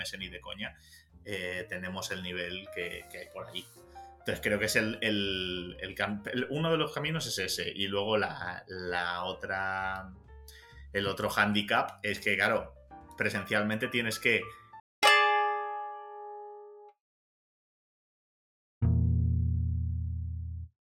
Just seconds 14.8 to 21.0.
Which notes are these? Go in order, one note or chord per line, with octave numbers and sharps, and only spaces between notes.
G#4 D5 A5
E2 A#2